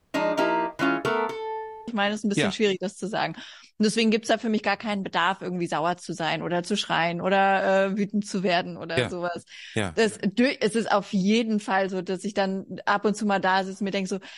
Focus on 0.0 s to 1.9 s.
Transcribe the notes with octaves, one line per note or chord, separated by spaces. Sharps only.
F3 G#3 D4 D#4
F3 A#3 D#4 E4 G4
E3 G#3 C#4 F4
A3 B3 A4 A#4
A4